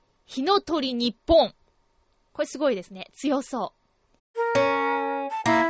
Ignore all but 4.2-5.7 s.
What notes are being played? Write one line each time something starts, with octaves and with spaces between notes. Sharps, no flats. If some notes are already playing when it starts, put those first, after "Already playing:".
A#4
C#4
A5
A#3 E4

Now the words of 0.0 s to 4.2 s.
火の鳥日本。これすごいですね。強そう。